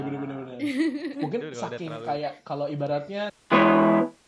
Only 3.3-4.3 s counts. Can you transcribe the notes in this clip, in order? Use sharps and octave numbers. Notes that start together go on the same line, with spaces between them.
E3 G#3 B3 E4 B4 C#5